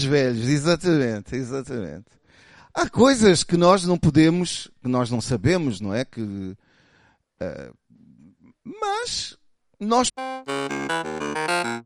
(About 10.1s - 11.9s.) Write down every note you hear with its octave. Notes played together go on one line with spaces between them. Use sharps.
C4
C#3
C#2
E3
D#2
D2
D#3
F3
A#2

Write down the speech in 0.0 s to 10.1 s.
velhos, exatamente, exatamente. Há coisas que nós não podemos, que nós não sabemos, não é? Que, uh, mas nós